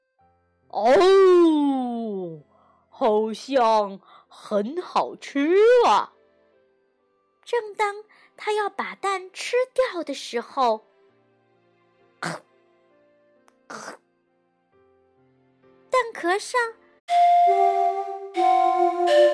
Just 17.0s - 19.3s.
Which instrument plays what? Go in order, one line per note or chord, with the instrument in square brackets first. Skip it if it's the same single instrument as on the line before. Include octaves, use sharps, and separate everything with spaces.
[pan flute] F5
[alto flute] G4
[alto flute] F4 [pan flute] F#5
[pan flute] D5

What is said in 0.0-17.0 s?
：“哦，好像很好吃啊！”正当他要把蛋吃掉的时候，蛋壳上